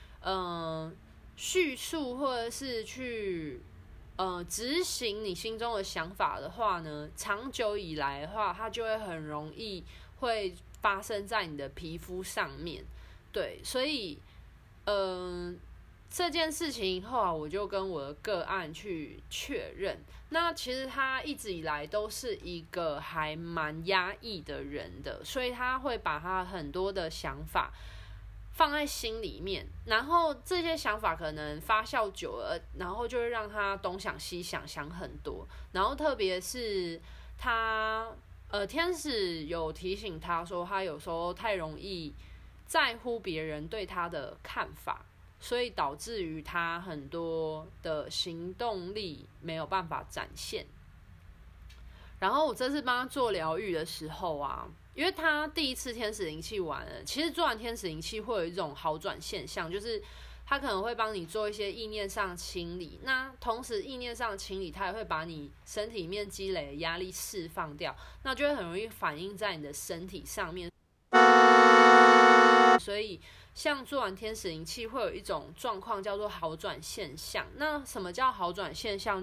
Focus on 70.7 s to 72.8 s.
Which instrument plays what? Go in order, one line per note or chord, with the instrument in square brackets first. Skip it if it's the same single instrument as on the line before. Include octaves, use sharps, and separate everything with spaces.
[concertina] A#3 B3 F#4 A4 F#5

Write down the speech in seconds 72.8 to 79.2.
所以，像做完天使灵气，会有一种状况叫做好转现象。那什么叫好转现象？